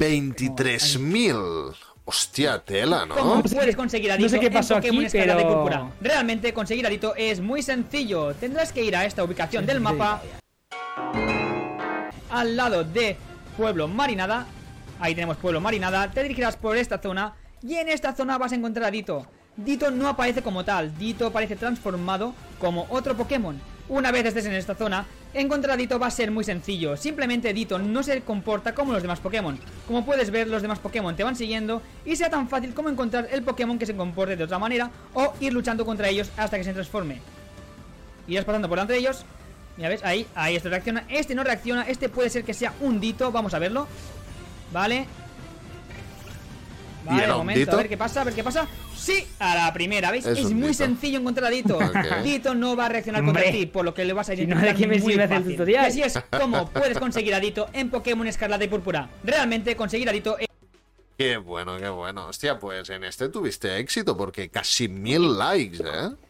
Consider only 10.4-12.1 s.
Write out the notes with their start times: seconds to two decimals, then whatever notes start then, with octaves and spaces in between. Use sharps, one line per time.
10.71 C#4 A#4 F#5
10.97 C3 D#4 F#4 B4
11.13 A1 F4 G#4 A4 B4 D#5 C7
11.28 C#2 F3 G#5 C#6 E6 C7 D#7 E7
11.49 G#3
11.79 F3 A3 D#4 B4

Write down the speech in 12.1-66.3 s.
al lado de Pueblo Marinada. Ahí tenemos Pueblo Marinada. Te dirigirás por esta zona y en esta zona vas a encontrar a Dito. Dito no aparece como tal, Dito aparece transformado como otro Pokémon. Una vez estés en esta zona, encontrar a Dito va a ser muy sencillo. Simplemente Dito no se comporta como los demás Pokémon. Como puedes ver, los demás Pokémon te van siguiendo y sea tan fácil como encontrar el Pokémon que se comporte de otra manera o ir luchando contra ellos hasta que se transforme. Irás pasando por delante de ellos. Ya ves, ahí, ahí esto reacciona. Este no reacciona, este puede ser que sea un Dito. Vamos a verlo. Vale. Vale, un momento, a ver qué pasa, a ver qué pasa. Sí, a la primera, ¿veis? Es, muy sencillo encontrar a Dito. Dito no va a reaccionar contra ti, por lo que le vas a identificar no, me muy fácil. El tutorial. Y así es como puedes conseguir a Dito en Pokémon Escarlata y Púrpura. Realmente conseguir a Dito es... Qué bueno, qué bueno. Hostia, pues en este tuviste éxito porque casi mil likes, ¿eh?